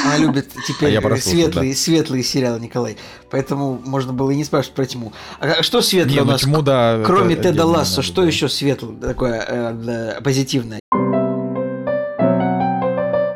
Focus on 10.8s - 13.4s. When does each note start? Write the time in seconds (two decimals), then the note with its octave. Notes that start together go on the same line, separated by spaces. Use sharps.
10.92 C3 G3 B3 C6
11.13 E5
11.55 C5
11.87 D5
12.18 B2 F#3 C4 E5
12.40 F#5
12.60 G5
12.82 C5
12.97 D5
13.13 D5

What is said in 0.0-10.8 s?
она любит теперь а светлые, да. светлые сериалы, Николай. Поэтому можно было и не спрашивать про «Тьму». А что светлое не, у ну, нас? Тьму, да, Кроме Теда Лассо, что да. еще светлое, такое э, позитивное?